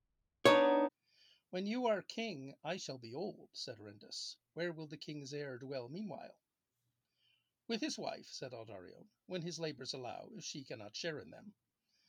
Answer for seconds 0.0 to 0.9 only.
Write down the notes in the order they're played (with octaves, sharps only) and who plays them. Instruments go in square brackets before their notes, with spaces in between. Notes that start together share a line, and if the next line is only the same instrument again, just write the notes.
[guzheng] B3 D4 D#4 [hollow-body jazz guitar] C#5